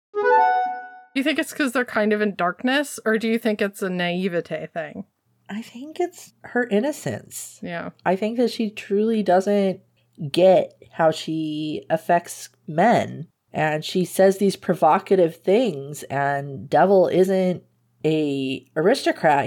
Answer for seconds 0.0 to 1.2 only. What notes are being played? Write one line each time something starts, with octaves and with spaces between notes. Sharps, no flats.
G#4
B4
A5
F#5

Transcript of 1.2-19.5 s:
you think it's because they're kind of in darkness, or do you think it's a naivete thing? I think it's her innocence. Yeah. I think that she truly doesn't get how she affects men. And she says these provocative things, and Devil isn't a aristocrat.